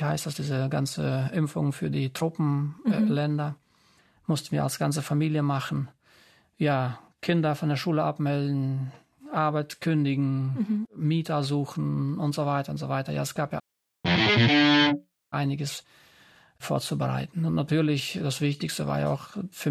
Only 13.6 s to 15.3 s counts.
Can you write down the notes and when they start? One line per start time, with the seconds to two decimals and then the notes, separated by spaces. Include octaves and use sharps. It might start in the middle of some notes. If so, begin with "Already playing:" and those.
14.06 F2
14.16 A2
14.27 G#3
14.37 A#2
14.48 D3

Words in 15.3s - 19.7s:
einiges vorzubereiten. Und natürlich, das Wichtigste war ja auch für